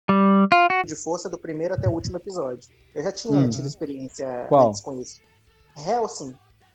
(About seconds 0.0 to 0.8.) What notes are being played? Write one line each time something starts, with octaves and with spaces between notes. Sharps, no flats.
G3
F4
F#4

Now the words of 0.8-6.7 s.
de força do primeiro até o último episódio. Eu já tinha Hum. tido experiência Qual? antes com isso. Hellsing.